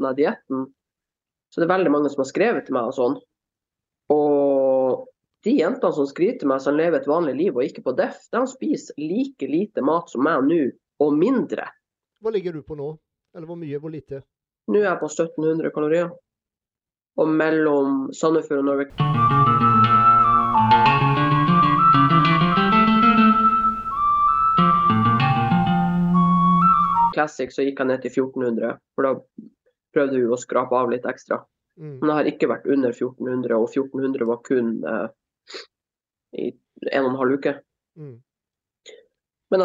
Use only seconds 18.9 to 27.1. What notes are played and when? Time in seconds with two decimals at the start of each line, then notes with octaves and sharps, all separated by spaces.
18.99 D3 C#6
19.14 A#2 D6
19.31 C#3 D6
19.46 A#2 E6
19.61 A#2 E6
19.73 A2
19.84 A#2
20.19 E6
20.24 D6
20.38 C#6
20.54 A2 A5
20.69 A#2 A5
20.86 C#3 C#6
21.01 C#3
21.17 D3
21.32 D3
21.48 F3 D6
21.63 D3 C#6
21.78 E6
21.94 C#3 D6
22.10 E3 D6
22.19 D3
22.25 E3
22.31 C#6
22.41 F3
22.51 E6
22.57 G3
22.72 A3
22.87 A3
23.03 A#3
23.18 A3
23.91 C#6
23.96 D6
24.28 E6
24.58 F3 D6
24.90 A2
25.05 A#2
25.20 C#3 G5
25.36 A#2
25.51 F3
25.67 F3
26.14 C#6
26.61 E6
26.73 D6
26.84 C#6
26.95 A#5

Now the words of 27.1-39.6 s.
Classic så gikk jeg ned til 1400. For da prøvde vi å skrape av litt ekstra. Mm. Men jeg har ikke vært under 1400, og 1400 var kun eh, i en og en halv uke. Mm. Men